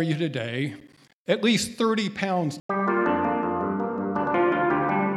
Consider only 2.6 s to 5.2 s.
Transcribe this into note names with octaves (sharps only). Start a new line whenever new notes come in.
G3 G4
A#3 F4
F2 D4
A#3
F2
G2
A#3
G2
D2 D4
D4
F3 F4
D2 F4
D2 G4
G3 D4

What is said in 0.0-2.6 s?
you today, at least 30 pounds